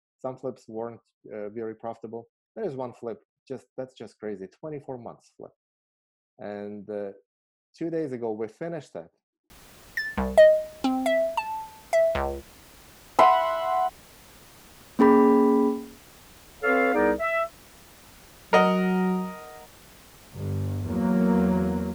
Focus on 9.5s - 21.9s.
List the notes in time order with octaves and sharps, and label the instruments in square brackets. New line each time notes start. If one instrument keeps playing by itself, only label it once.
[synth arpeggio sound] A6
C2
D#5
C4
E5
A5
E5
C#2
[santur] E5 F#5 B5 C6
[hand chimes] A#3 C#4 G#4 B5
[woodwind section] C4 A4 B4 C#5 F5
C2 B3 D#4 G#4 A#4 D5
E5
[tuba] F#3 [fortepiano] A#4 D#5 F#5
[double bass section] G1
E2 F#3 A#3